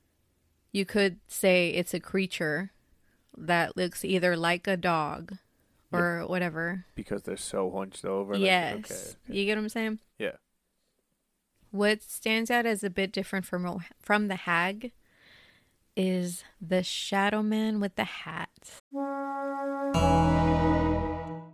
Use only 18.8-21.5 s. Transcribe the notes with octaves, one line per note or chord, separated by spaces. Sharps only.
C#4
E1 E3 D#4 B4